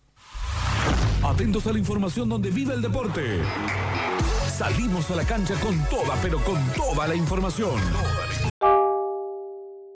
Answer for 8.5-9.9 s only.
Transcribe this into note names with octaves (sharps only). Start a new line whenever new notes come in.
G4 D#5 F5 G#5 D6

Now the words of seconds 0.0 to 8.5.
Atentos a la información donde vive el deporte. Salimos a la cancha con toda, pero con toda la información.